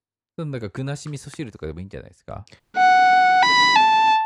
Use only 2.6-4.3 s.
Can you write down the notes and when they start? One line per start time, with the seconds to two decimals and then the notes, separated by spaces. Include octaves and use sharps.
2.77 F#5
3.43 B5
3.76 A5